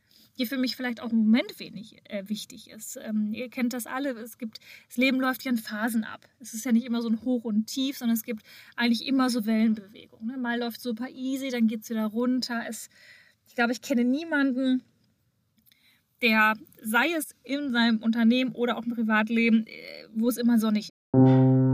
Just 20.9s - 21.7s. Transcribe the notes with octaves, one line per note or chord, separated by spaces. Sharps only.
C3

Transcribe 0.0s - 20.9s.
Die für mich vielleicht auch im Moment wenig äh, wichtig ist. Ähm, ihr kennt das alle, es gibt, das Leben läuft ja in Phasen ab. Es ist ja nicht immer so ein Hoch und Tief, sondern es gibt eigentlich immer so Wellenbewegungen. Ne? Mal läuft super easy, dann geht es wieder runter. Es, ich glaube, ich kenne niemanden, der, sei es in seinem Unternehmen oder auch im Privatleben, äh, wo es immer sonnig